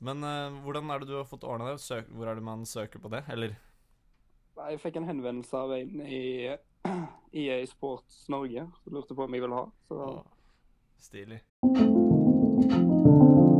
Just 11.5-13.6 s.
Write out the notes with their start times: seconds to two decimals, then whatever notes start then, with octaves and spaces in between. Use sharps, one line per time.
11.63 C4
11.79 A3
11.95 F4
12.11 D#3
12.27 C4
12.42 A3
12.58 C4
12.73 F3
12.89 D#4
13.05 D3
13.21 C4
13.36 F3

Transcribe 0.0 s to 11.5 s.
Men uh, hvordan er det du har fått ordna det? Søk, hvor er det man søker på det? Eller Jeg fikk en henvendelse av en i EA Sports Norge som lurte på om jeg ville ha. Så Å, Stilig.